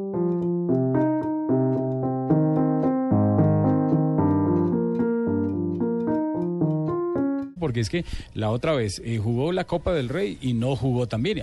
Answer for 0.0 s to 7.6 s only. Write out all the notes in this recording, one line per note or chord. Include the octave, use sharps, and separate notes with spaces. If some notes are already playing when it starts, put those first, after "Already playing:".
Already playing: G3
F3
F3
C3
D#4
D#4
C3
C3
C4
D#3
C4
C4
G#2
D#3
C4
D#3
G2
F3
A#3
A#3
G2
F3
A#3
D#4
F3
D#3
F4
C#4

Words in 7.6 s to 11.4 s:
Porque es que la otra vez eh, jugó la Copa del Rey y no jugó tan bien.